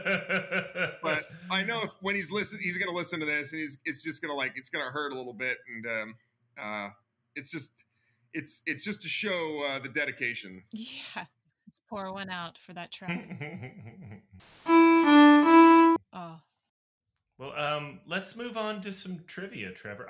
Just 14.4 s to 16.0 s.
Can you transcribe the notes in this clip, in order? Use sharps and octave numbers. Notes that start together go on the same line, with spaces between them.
E4
D4
E4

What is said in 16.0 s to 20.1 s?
Oh. well, um, let's move on to some trivia, Trevor.